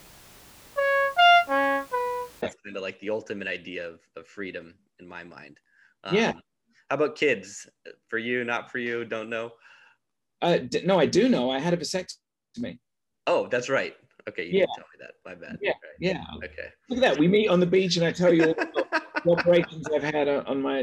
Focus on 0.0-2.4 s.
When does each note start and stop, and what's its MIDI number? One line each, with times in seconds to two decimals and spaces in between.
0.77 1.07 73
1.18 1.39 77
1.49 1.79 61
1.93 2.23 71